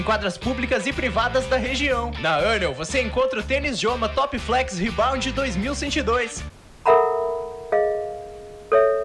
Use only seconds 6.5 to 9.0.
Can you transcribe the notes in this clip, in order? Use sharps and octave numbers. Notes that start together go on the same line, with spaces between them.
A4 A#4 E5 F#5 A#5 B5
G#4 D#5 F5
A4 C#5 E5